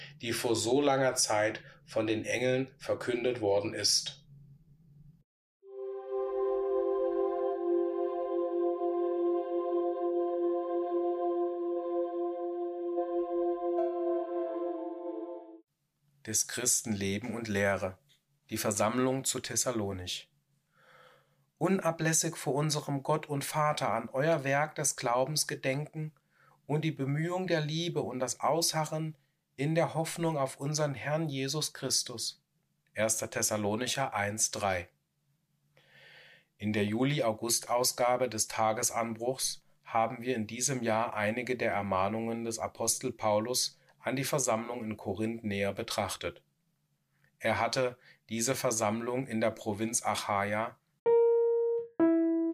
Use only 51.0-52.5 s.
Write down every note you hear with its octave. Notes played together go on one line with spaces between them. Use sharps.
A#4
E4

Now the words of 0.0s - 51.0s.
die vor so langer Zeit von den Engeln verkündet worden ist. Des Christen Leben und Lehre, die Versammlung zu Thessalonich. Unablässig vor unserem Gott und Vater an euer Werk des Glaubens gedenken und die Bemühung der Liebe und das Ausharren in der Hoffnung auf unseren Herrn Jesus Christus. 1. Thessalonicher 1,3 In der Juli-August-Ausgabe des Tagesanbruchs haben wir in diesem Jahr einige der Ermahnungen des Apostel Paulus an die Versammlung in Korinth näher betrachtet. Er hatte diese Versammlung in der Provinz Achaia,